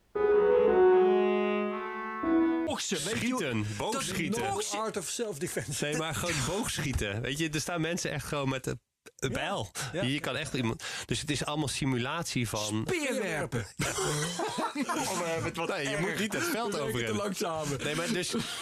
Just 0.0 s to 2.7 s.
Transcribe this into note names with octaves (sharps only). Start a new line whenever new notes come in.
B3 G#4
F#3 G#4
B4
G#3 A4
F#3 F#4
G#3
A3
B3 E4
B3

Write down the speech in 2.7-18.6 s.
Boksen, schieten, boogschieten. dat- art of self-defense. Nee, maar gewoon boogschieten. Weet je, er staan mensen echt gewoon met bijl. Ja. Je kan echt iemand. Dus het is allemaal simulatie van. Peerwerpen. Nee, je moet niet het veld over te langzaam. Nee, maar dus,